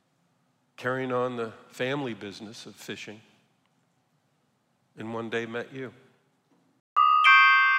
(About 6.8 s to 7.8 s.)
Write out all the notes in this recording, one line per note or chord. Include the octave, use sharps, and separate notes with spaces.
D6 D#6
C#6 G6 C7 D7 E7 G7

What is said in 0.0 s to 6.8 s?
carrying on the family business of fishing, and one day met you.